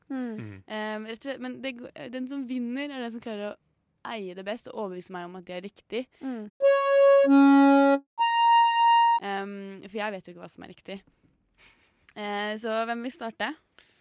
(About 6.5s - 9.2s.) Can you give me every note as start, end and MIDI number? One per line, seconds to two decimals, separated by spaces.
6.63 7.25 73
7.27 7.94 61
8.20 9.16 82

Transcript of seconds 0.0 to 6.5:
Mm. Mhm. Um, rett og slett, men det, den som vinner, er den som klarer å eie det best og overbevise meg om at det er riktig. Mm.